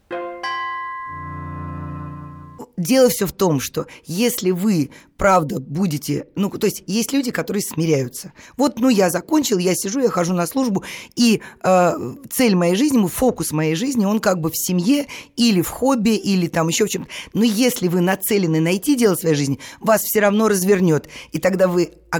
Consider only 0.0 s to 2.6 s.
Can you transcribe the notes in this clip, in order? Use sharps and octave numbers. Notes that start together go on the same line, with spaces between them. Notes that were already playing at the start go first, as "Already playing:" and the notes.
F4 C5 F5
G5 C6 G#6 B6
F2 D3